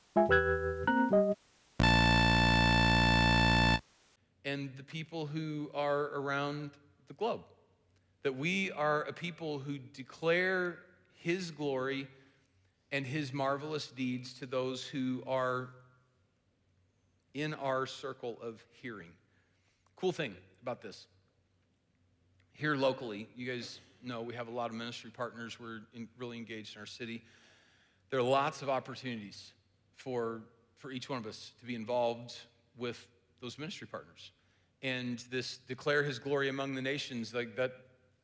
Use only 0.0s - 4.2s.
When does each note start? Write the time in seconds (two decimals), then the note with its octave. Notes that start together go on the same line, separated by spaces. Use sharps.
0.16 G#3 F4 E5 G#5
0.29 E2 G4 B4 E6 F#6 G#6
0.87 A#3 C4 A#5 F#6
1.11 G3 G4 D#5
1.80 A#1 A5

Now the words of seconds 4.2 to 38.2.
and the people who are around the globe. That we are a people who declare his glory and his marvelous deeds to those who are in our circle of hearing. Cool thing about this. Here locally, you guys know we have a lot of ministry partners. We're in, really engaged in our city. There are lots of opportunities for, for each one of us to be involved with those ministry partners. And this declare his glory among the nations, like that,